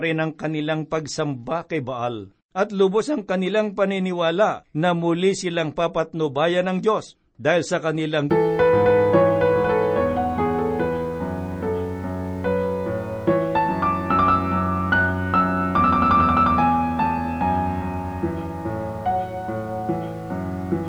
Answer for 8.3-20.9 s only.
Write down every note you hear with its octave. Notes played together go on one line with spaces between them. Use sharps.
E3 A4
B4
G#2
B4
E3 C#5
B4
G#2
B4
A4
E2 C#5
F#5
E2 G#4
A4
E3 B4
F#2
F#2 A4
F#2
F#3 B4
A2
E3 C#5
A5
F#2
D6
F#2 E6
D6
E6
F#2
F#2 F#6
F#2 E6
E2 D6
E6
D6
E6
D6
E2 E6
D6
E6
D6
E2 G#5
E2 A5
F#2 G#5
F#2
E3
A2
F#3 F#5
A2
E3
F#2
E3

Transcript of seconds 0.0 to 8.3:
rin ang kanilang pagsamba kay Baal at lubos ang kanilang paniniwala na muli silang papatnubayan ng Diyos dahil sa kanilang